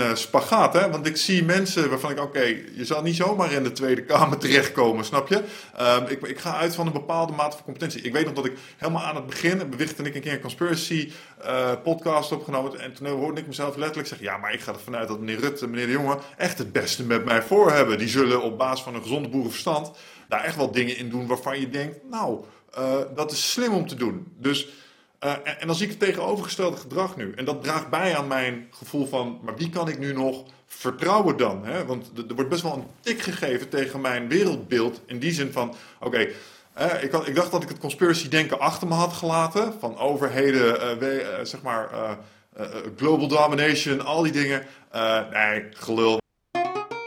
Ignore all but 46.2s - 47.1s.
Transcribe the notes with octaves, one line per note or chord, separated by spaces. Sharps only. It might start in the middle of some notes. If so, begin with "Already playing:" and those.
F4
F#4
G#4
A#4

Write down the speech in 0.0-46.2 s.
uh, spagaat. Hè? Want ik zie mensen waarvan ik, oké, je zal niet zomaar in de Tweede Kamer terechtkomen, snap je? Um, ik, ik, ga uit van een bepaalde mate van competentie. Ik weet nog dat ik helemaal aan het begin, bewichtte ik een keer een conspiracy uh, podcast opgenomen. En toen hoorde ik mezelf letterlijk zeggen, ja, maar ik ga ervan uit dat meneer Rutte en meneer De Jonge echt het beste met mij voor hebben. Die zullen op basis van een gezonde boerenverstand daar echt wel dingen in doen waarvan je denkt, nou, uh, dat is slim om te doen. Dus uh, en, dan zie ik het tegenovergestelde gedrag nu. En dat draagt bij aan mijn gevoel van, maar wie kan ik nu nog vertrouwen dan? Hè? Want er wordt best wel een tik gegeven tegen mijn wereldbeeld. In die zin van, oké, okay, ik, ik, dacht dat ik het conspiracy denken achter me had gelaten. Van overheden, uh, zeg maar, global domination, al die dingen. nee, gelul,